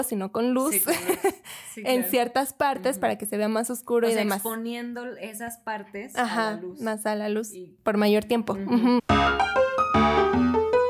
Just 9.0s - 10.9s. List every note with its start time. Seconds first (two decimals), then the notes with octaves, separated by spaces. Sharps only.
9.09 C#2
9.27 F6
9.40 G5
9.56 C5
9.78 D#6
9.94 D2
10.17 G4
10.33 E2
10.54 A4
10.73 B4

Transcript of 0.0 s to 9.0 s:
sino con luz, en ciertas partes para que se vea más oscuro y demás. Exponiendo esas partes a la luz. Más a la luz por mayor tiempo.